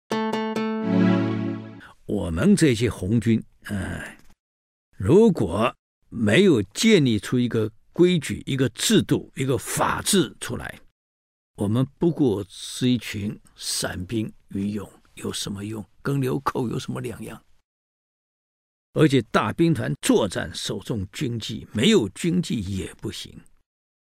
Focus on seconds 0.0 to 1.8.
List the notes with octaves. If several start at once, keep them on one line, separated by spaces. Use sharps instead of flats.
A3
A3
A3
A2 F#3 C#4 E4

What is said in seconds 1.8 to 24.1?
我们这些红军，哎，如果没有建立出一个规矩、一个制度、一个法治出来，我们不过是一群散兵游勇，有什么用？跟流寇有什么两样？而且大兵团作战首重军纪，没有军纪也不行。